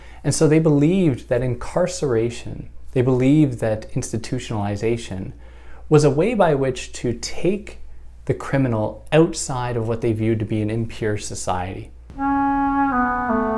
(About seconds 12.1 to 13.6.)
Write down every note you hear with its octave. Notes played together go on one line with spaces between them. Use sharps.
C#4
B3
A3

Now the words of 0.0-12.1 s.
And so they believed that incarceration, they believed that institutionalization was a way by which to take the criminal outside of what they viewed to be an impure society.